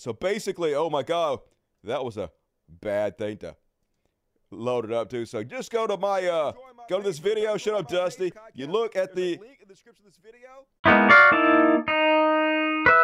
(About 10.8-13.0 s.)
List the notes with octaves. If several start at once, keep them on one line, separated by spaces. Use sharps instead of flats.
G#3 A#3 B3 D#4 E4
F#4 D5 F5
A#3 D#4 E4 A5
D#4
B4 E5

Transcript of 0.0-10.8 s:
So basically, oh my God, that was a bad thing to load it up to. So just go to my, uh, go to this video. Shut up, Dusty. You look at the link in the description of this video.